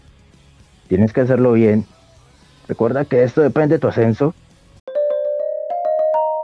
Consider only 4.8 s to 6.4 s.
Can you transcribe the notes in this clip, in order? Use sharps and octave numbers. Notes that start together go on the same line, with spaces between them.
C5
D5
C5
D5
D#5
F5
D#5
D#5
A#5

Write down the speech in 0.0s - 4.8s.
Tienes que hacerlo bien. Recuerda que esto depende de tu ascenso